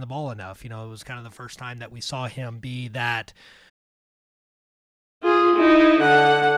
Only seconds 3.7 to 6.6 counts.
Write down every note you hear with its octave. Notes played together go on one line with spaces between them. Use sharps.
F4 G#4
D#4 E4
D3 F#5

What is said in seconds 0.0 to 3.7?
the ball enough. You know, it was kind of the first time that we saw him be that